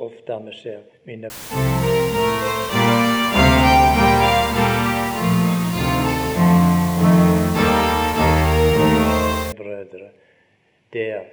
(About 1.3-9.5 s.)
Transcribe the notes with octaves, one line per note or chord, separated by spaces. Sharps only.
C2 C3 F3 A4
A#4
A2 A3 A#4
C5
A#2 G3 A#3 D5
D2 C3 G3 F5
G5
A#2 G3 A#3 G5
F5
A#2 G3 A#3 A4
G4
A#2 F3 A3 F4
D#4
D2 C3 D#3 F4
A4
F2 D3 F3 A3
F2 D#3 A3
D#2 D#3 G3 A#3 A4
D#2 D#3 A#3 A4
A#4
D#2 D#3 A3
C5